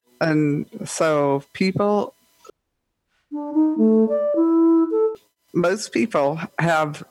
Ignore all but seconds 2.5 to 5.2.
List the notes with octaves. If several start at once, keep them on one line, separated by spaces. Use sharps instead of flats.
D4
D#4
A3
D5
E4
A4